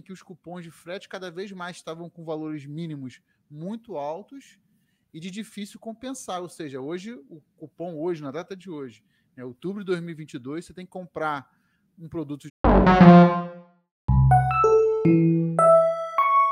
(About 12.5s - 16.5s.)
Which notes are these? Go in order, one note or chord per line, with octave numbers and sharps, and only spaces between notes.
G1
F#3
F3
C2
F#5
E6
A4
E3
E5
C#6